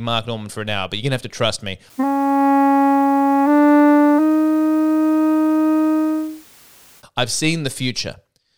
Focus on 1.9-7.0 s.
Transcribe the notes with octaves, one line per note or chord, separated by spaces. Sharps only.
C4
C#4
D4
D#4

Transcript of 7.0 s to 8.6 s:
I've seen the future."